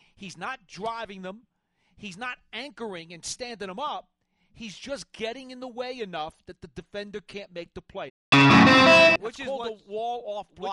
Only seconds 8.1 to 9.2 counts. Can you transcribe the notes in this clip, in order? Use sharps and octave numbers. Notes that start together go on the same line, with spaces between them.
C#3
F#2 A2
C4
E4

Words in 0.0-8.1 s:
He's not driving them. He's not anchoring and standing them up. He's just getting in the way enough that the defender can't make the play.